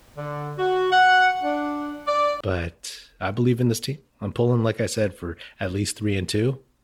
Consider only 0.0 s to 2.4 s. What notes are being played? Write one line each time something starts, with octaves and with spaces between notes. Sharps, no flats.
D3
F#4
F#5
D4
D5